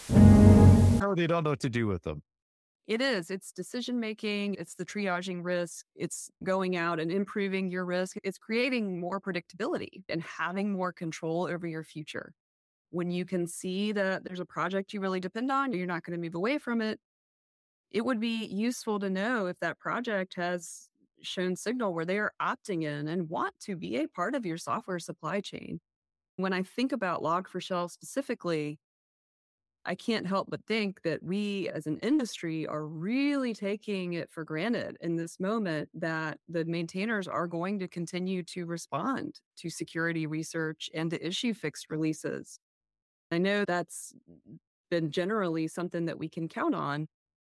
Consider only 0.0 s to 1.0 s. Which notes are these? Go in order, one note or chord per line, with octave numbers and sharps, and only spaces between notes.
F#1 C2 G2 G#3 A#3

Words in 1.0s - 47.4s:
though they don't know what to do with them. It is. It's decision making. It's the triaging risk. It's going out and improving your risk. It's creating more predictability and having more control over your future. When you can see that there's a project you really depend on, you're not going to move away from it. It would be useful to know if that project has shown signal where they are opting in and want to be a part of your software supply chain when I think about Log4Shell specifically, I can't help but think that we as an industry are really taking it for granted in this moment that the maintainers are going to continue to respond to security research and to issue fixed releases. I know that's been generally something that we can count on,